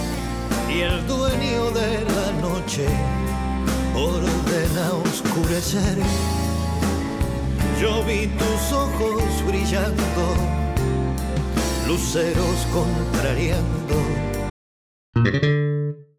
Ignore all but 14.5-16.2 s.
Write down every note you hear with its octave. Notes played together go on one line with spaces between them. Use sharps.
A#2
G2
C#3
D3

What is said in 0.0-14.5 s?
y el dueño de la noche ordena oscurecer. Yo vi tus ojos brillando, luceros contrariando